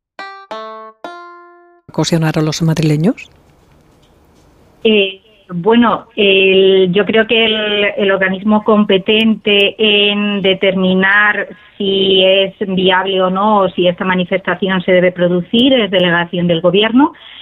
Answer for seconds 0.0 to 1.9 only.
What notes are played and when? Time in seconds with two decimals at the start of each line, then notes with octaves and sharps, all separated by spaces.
0.19 G4
0.51 A3
1.04 F4